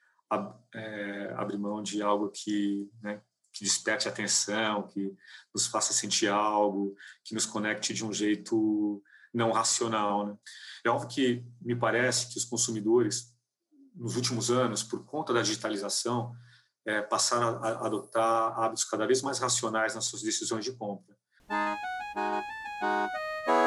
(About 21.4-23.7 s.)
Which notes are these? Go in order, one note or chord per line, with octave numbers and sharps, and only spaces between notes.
G#3 D#4 G#4 A5
G#5
F#5
G#5
G#3 D#4 F#4 G#5
G#5
A5
G#5
G#3 D#4 F#4 F#5
D#5
B3 E4 G#4 C#5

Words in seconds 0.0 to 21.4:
ab, é, abrir mão de algo que, né, que desperte atenção, que nos faça sentir algo, que nos conecte de um jeito não racional. Né? É óbvio que me parece que os consumidores, nos últimos anos, por conta da digitalização, é, passaram a adotar hábitos cada vez mais racionais nas suas decisões de compra.